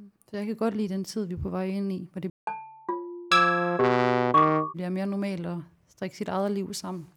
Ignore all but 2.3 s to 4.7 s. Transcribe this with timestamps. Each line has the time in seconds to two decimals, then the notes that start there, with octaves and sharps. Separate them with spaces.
2.47 A5
2.89 F4
3.32 F3 D6 E6 G#6
3.79 B2 G4
4.34 D#3 C#6 D6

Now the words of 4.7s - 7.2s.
bliver mere normalt at strikke sit eget liv sammen.